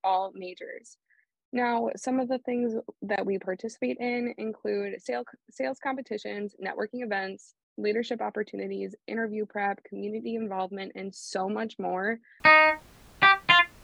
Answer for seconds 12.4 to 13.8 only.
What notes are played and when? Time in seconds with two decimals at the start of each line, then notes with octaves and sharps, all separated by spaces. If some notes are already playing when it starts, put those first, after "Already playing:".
12.45 D#4
13.23 G4
13.50 F4